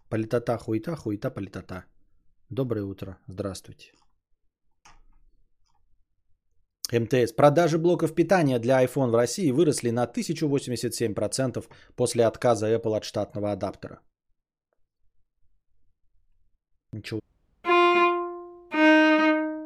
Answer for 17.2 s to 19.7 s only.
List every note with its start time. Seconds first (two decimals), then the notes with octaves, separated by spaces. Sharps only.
17.66 F4
18.74 D#4